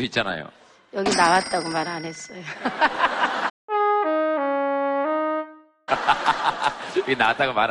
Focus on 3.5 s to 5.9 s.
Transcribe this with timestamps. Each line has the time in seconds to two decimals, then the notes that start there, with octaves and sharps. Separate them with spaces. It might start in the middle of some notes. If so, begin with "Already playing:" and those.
3.70 G#4
4.03 D#4
4.37 C#4
5.05 D#4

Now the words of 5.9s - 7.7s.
여기 나왔다고 말